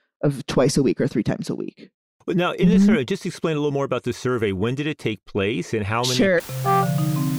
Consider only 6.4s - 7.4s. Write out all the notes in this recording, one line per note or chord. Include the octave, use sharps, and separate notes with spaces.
C3
F3 G4
D3
D#4
C4